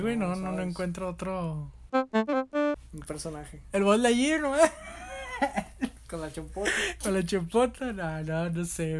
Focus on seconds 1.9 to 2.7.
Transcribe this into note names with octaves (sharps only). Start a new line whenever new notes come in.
C4
A3
D4
C4
D4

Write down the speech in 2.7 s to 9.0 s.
Un personaje. El Buzz Lightyear, ¿no? Con la champota. Con la chapota. No, no, no sé,